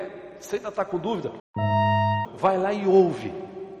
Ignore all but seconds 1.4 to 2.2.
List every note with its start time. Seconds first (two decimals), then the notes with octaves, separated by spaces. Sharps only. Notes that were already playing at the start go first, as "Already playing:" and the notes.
1.56 G#2 E5 A#5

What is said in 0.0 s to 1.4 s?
você ainda está com dúvida?